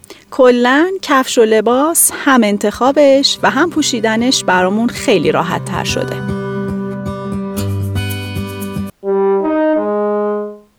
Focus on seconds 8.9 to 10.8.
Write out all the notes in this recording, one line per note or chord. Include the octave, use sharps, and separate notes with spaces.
G3
D#4
G#3